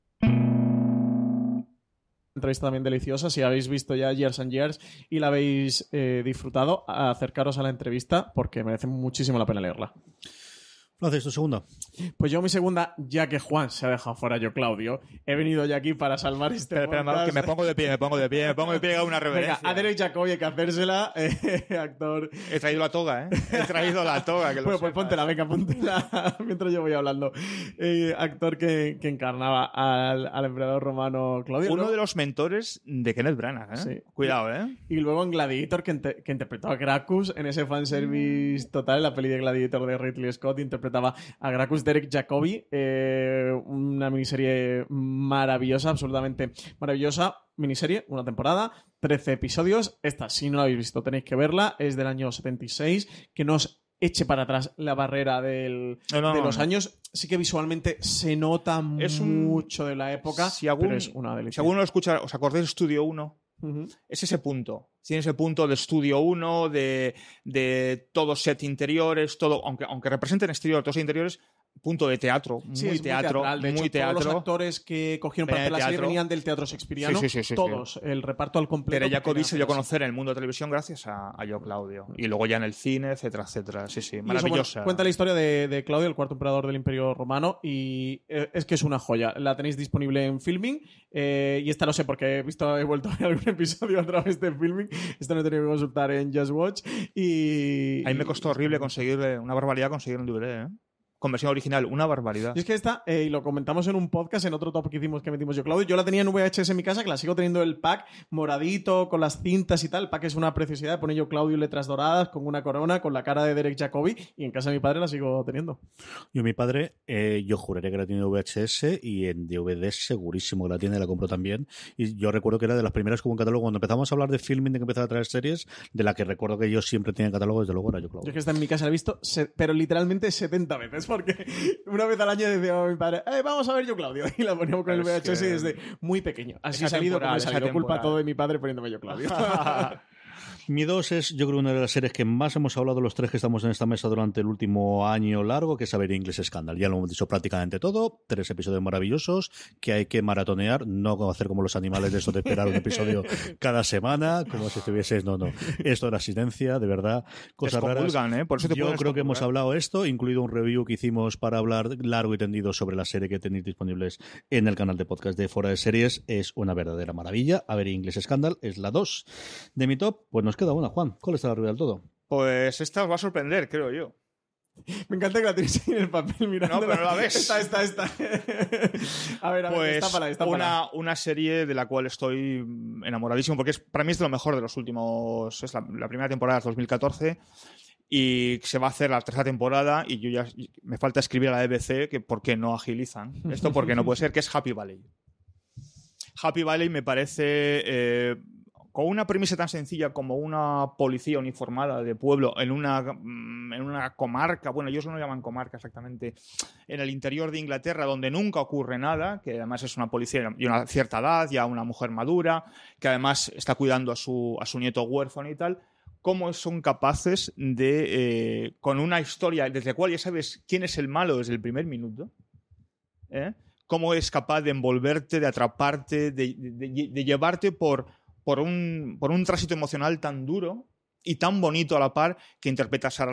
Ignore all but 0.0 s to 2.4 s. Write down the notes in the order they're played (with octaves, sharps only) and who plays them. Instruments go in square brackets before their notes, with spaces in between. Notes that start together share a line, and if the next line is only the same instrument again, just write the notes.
[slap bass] B2 A3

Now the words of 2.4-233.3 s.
entrevista también deliciosa. Si habéis visto ya Years and Years y la habéis eh, disfrutado, acercaros a la entrevista porque merece muchísimo la pena leerla. Francis, tu segunda. Pues yo mi segunda, ya que Juan se ha dejado fuera yo, Claudio, he venido ya aquí para salvar este Espera, espera, podcast. que me pongo de pie, me pongo de pie, me pongo de pie a una Venga, reverencia. a Derek Jacobi hay que hacérsela, eh, actor. He traído la toga, ¿eh? He traído la toga. Que lo Bueno, pues sepas. póntela, venga, póntela mientras yo voy hablando. Eh, actor que, que encarnaba al, al emperador romano Claudio. Uno de los mentores de Kenneth Branagh, ¿eh? Sí. Cuidado, ¿eh? Y luego en Gladiator, que, que interpretó a Gracchus en ese fanservice total, en la peli de Gladiator de Ridley Scott, interpretaba a Gracus Derek Jacobi, eh, una miniserie maravillosa, absolutamente maravillosa. Miniserie, una temporada, 13 episodios. Esta, si no la habéis visto, tenéis que verla. Es del año 76, que nos eche para atrás la barrera del, de los años. Sí que visualmente se nota mucho de la época, si pero es una delicia. Si alguno lo escucha, ¿os acordáis Studio 1? Es ese punto. Tiene ese punto de estudio 1, de, de todo set interiores, todo, aunque, aunque representen exterior, todos interiores, punto de teatro, Sí, muy teatro, teatral. De muy hecho, Todos los actores que cogieron para Venían hacer la serie venían del teatro shakespeariano. Sí, sí, todos. El reparto al completo. Porque Jacobi se dio a conocer en el mundo de televisión gracias a, a Yo Claudio. Y luego ya en el cine, etcétera, etcétera. Sí, sí, eso, maravillosa. bueno, cuenta la historia de, de Claudio, el cuarto emperador del Imperio Romano, y eh, es que es una joya. La tenéis disponible en Filming, eh, y esta lo sé porque he visto, he vuelto a ver algún episodio a través de Filming. Esta no he tenido que consultar en Just Watch. Y. A mí me costó horrible conseguir, eh, una barbaridad conseguir un DVD, ¿eh? Con versión original, una barbaridad. Y es que esta, eh, y lo comentamos en un podcast, en otro top que hicimos que metimos yo, Claudio, yo la tenía en VHS en mi casa, que la sigo teniendo el pack moradito, con las cintas y tal. El pack es una preciosidad, pone yo Claudio en letras doradas, con una corona, con la cara de Derek Jacobi, y en casa de mi padre la sigo teniendo. Yo, mi padre, eh, yo juraría que la tiene en VHS y en DVD segurísimo que la tiene, la compró también. Y yo recuerdo que era de las primeras como un catálogo. Cuando empezamos a hablar de filming, de que empezaba a traer series, de la que recuerdo que yo siempre tenía en catálogo, desde luego era yo, Yo Claudio. es que esta en mi casa la he visto, se- pero literalmente 70 veces, porque una vez al año decía mi padre, eh, vamos a ver yo Claudio, y la poníamos con el VHS desde muy pequeño. Así he salido como salido, culpa todo de mi padre poniéndome yo Claudio. Mi dos es, yo creo, una de las series que más hemos hablado los tres que estamos en esta mesa durante el último año largo, que es saber English Scandal. Ya lo hemos dicho prácticamente todo. Tres episodios maravillosos que hay que maratonear, no hacer como los animales de eso de esperar un episodio cada semana, como si estuvieses, no, no. Esto era asistencia, de verdad. Cosas raras. ¿eh? Por eso te Yo creo que hemos hablado esto, incluido un review que hicimos para hablar largo y tendido sobre la serie que tenéis disponibles en el canal de podcast de Fuera de Series. Es una verdadera maravilla. A ver, English Scandal es la 2 de mi top. Pues nos queda una, Juan. ¿Cuál está arriba del todo? Pues esta os va a sorprender, creo yo. me encanta que la tienes ahí en el papel mirando. No, pero no la ves. Esta, esta, esta. a ver, a ver, Pues destápala, destápala. una, una serie de la cual estoy enamoradísimo, porque es, para mí es de lo mejor de los últimos. Es la, la primera temporada es 2014 y se va a hacer la tercera temporada y yo ya me falta escribir a la BBC que por qué no agilizan esto porque no puede ser que es Happy Valley Happy Valley me parece eh, con una premisa tan sencilla como una policía uniformada de pueblo en una mm, en una comarca bueno ellos no lo llaman comarca exactamente en el interior de Inglaterra donde nunca ocurre nada que además es una policía de una cierta edad ya una mujer madura que además está cuidando a su a su nieto huérfano y tal cómo son capaces de, eh, con una historia desde la cual ya sabes quién es el malo desde el primer minuto, ¿eh? cómo es capaz de envolverte, de atraparte, de, de- de llevarte por, por, un, por un tránsito emocional tan duro y tan bonito a la par que interpreta a Sarah